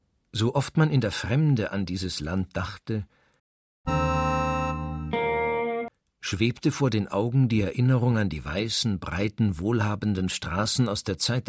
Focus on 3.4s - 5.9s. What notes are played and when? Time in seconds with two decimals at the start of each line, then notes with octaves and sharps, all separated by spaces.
3.87 D#2 D3 C4 A#5 E6
5.13 D#2 A#2 A#3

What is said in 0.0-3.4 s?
So oft man in der Fremde an dieses Land dachte,